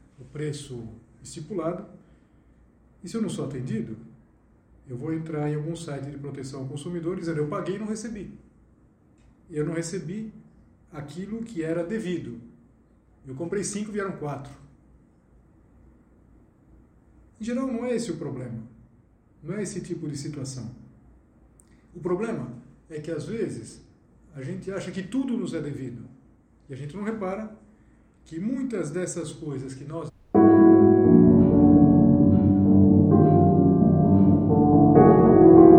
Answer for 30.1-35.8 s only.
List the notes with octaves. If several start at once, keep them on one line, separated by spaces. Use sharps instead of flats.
G#2 E4 F#4
G#2
G#2
A#1
F#1
D3
F#1
F#1
G2
G1
G1
D#3
G#1 F4 G4
F#2
F#2
G#1
G2
A1
D3
A1
B1 F#4 G#4
B1
E4 F#4
E3
F4 G4